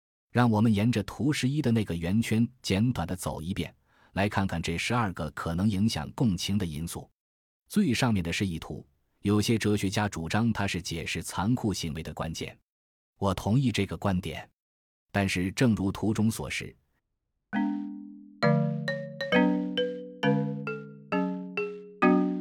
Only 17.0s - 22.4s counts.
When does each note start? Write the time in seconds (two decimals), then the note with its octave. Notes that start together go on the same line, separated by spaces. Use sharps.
17.53 G#3 B3 D4
18.43 D3 F3 A3 D5
18.88 C#5
19.21 C#5
19.32 F#3 B3 D4 B4
19.77 B4
20.23 D3 G#3 C#4 B4
20.67 A4
21.12 F#3 C#4 G#4
21.57 G#4
22.02 F#3 B3 D4 F#4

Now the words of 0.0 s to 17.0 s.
让我们沿着图十一的那个圆圈简短地走一遍，来看看这十二个可能影响共情的因素。最上面的是意图，有些哲学家主张它是解释残酷行为的关键。我同意这个观点，但是正如图中所示。